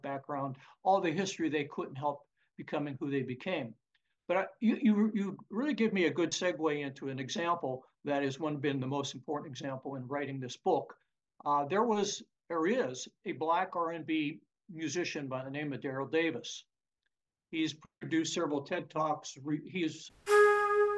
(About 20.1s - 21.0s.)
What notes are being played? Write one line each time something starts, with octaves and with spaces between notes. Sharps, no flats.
G#4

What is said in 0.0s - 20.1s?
background, all the history, they couldn't help becoming who they became. But I, you, you, you really give me a good segue into an example that has one been the most important example in writing this book. Uh, there was, there is a black R&B musician by the name of Daryl Davis. He's produced several TED Talks. Re- he's